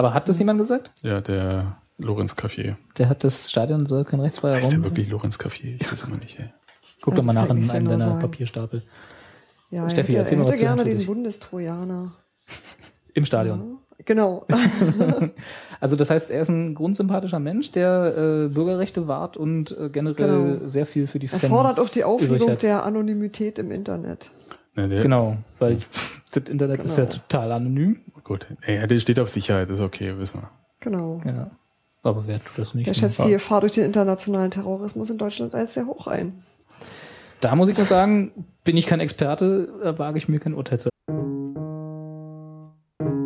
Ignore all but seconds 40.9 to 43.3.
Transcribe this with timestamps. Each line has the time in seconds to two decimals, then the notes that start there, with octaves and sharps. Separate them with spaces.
41.08 D#3
41.17 C#3
41.56 D#3
43.00 D#3
43.05 C#3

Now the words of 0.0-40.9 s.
Aber hat das jemand gesagt? ja der Lorenz Café. Der hat das Stadion soll kein rechtsfreier Heißt der Raum. wirklich Lorenz Café? Ich weiß immer nicht, ey. Guck doch mal Ja, nach in ich einem deiner sagen. Papierstapel. ja, Steffi, er erzähl hätte, mal er was hätte zu Herrn gerne den. Bundestrojaner. Im Stadion. Genau. Also das heißt, er ist ein grundsympathischer Mensch, der äh, Bürgerrechte wahrt und äh, generell Genau. sehr viel für die Er Fans fordert auch die Aufhebung der Anonymität im Internet. Ne, der, Genau, weil das Internet ist ja Genau. total anonym. Gut. Ey, der steht auf Sicherheit, ist okay, wissen wir. Genau. Ja. Aber wer tut das nicht? Er ne? schätzt die Gefahr durch den internationalen Terrorismus in Deutschland als sehr hoch ein. Da muss ich noch sagen, bin ich kein Experte, wage ich mir kein Urteil zu